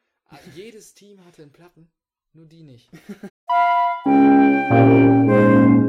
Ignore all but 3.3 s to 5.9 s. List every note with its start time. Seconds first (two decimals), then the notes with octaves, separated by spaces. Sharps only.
3.49 F5 B5
4.06 C#2 C#4 G5
4.70 C2 A#2
5.27 G#2 C5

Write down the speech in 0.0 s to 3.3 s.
Ah, jedes Team hatte einen Platten, nur die nicht.